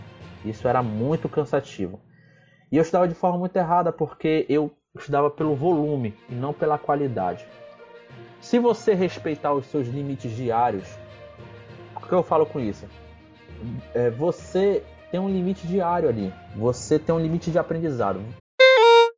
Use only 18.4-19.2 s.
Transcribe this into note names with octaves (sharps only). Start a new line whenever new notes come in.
C5
A4
A#4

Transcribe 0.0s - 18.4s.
Isso era muito cansativo. E eu estudava de forma muito errada porque eu estudava pelo volume e não pela qualidade. Se você respeitar os seus limites diários, o que eu falo com isso? É, você tem um limite diário ali, você tem um limite de aprendizado.